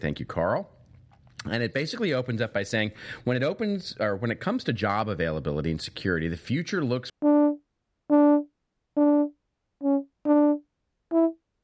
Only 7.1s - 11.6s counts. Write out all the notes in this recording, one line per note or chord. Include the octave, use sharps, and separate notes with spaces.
D4
D4
D4
C#4
D4
E4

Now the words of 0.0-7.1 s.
Thank you, Carl. And it basically opens up by saying when it opens or when it comes to job availability and security, the future looks